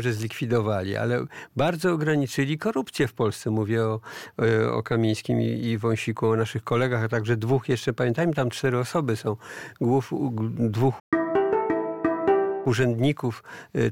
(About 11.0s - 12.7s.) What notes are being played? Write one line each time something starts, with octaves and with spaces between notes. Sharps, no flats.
E4
G4
A4
E4
E4
G4